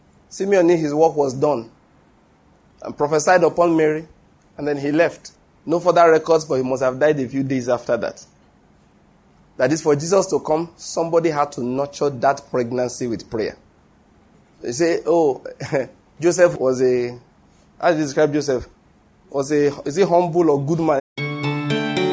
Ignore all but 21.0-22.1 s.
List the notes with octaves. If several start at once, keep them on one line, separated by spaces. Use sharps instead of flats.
D3 C#6
D3 A5
A3 G5
F#3 G5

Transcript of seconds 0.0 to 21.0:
Simeon knew his work was done and prophesied upon Mary, and then he left. No further records, but he must have died a few days after that. That is, for Jesus to come, somebody had to nurture that pregnancy with prayer. They say, oh, Joseph was a, how do you describe Joseph? Was a, is he humble or good man?